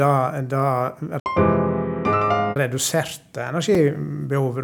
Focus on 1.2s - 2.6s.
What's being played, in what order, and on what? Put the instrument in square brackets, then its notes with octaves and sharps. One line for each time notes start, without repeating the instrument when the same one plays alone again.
[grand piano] C6
F2 C3 E3 G#3 D6
G#2 G#3 D6
E6
D6
F5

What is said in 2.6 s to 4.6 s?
reduserte energibehovet